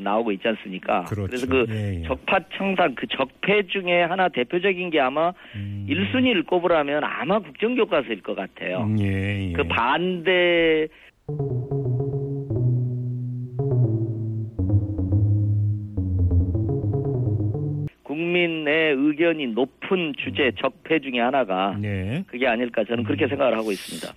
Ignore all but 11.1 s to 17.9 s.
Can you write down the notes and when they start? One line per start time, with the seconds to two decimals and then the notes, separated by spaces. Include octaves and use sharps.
11.29 D3
11.39 C#3
11.50 B2
11.71 C#3
11.85 B2
12.00 C#3
12.13 C#3
12.50 A2
12.56 B2
13.59 C#3
13.71 B2
13.84 A2
14.59 F#2
14.70 G#2
14.98 F#2
15.12 G#2
15.97 F#2
16.19 F2
16.31 F2
16.40 F#2
16.55 A2
16.69 C#3
16.83 G#2
16.93 C#3
17.05 C#3
17.14 B2
17.26 G#2
17.40 G#2
17.54 D3